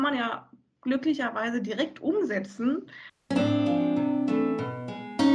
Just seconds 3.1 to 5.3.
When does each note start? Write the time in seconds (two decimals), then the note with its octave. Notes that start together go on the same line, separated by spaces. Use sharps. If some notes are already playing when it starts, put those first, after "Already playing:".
3.30 C#4
3.35 A2 C4 D4
3.66 F3 G#3
3.96 C3
4.28 E3 A3
4.59 B2
4.88 G#3
5.19 C#4 D#4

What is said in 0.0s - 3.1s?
man ja glücklicherweise direkt umsetzen,